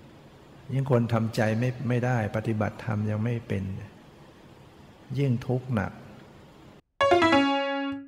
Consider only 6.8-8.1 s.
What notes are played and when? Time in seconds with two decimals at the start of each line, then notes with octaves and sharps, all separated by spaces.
7.01 C#5
7.11 F4
7.22 E4
7.32 C#4